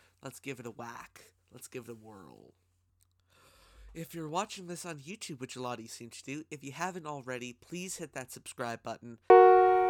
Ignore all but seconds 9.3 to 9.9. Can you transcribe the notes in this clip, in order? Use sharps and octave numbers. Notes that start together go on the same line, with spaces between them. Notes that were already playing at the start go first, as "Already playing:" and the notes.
Already playing: F#4 A#4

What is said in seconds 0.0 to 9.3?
let's give it a whack. Let's give it a whirl. If you're watching this on YouTube, which a lot of you seem to do, if you haven't already, please hit that subscribe button.